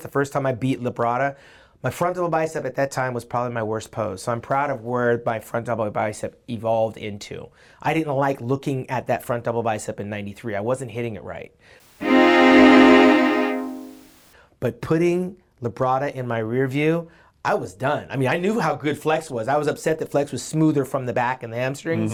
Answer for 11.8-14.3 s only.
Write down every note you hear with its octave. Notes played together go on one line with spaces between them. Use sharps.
C4 D#4 F4 G#4